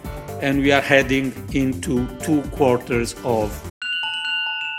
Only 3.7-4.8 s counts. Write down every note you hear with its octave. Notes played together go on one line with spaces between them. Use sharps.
F#6 F7
F#7
A5 F#7
F#7
F#6 F7
A5
E7